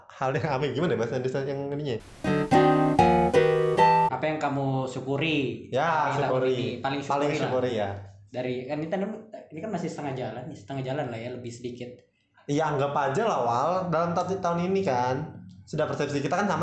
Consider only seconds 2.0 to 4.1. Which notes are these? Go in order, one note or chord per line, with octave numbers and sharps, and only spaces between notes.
D3 F#3 D#4
D#3 C4 D4 D#4 F#4
D#2 F3 F#5 G#5
D#3 F#4 G4 B4
E3 G4 D#5 A5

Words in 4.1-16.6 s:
apa yang kamu syukuri Ya, syukuri. ini? paling syukuri, Paling lah. syukuri ya. dari kan ini, ini kan masih setengah jalan nih setengah jalan lah ya lebih sedikit Iya anggap aja lah Wal dalam ta- tahun ini kan sudah persepsi kita kan sama